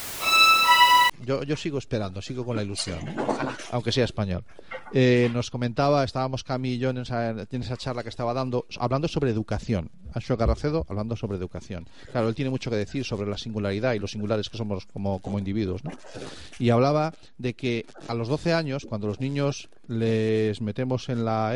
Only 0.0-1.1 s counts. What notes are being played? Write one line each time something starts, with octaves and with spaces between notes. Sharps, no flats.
E6
B5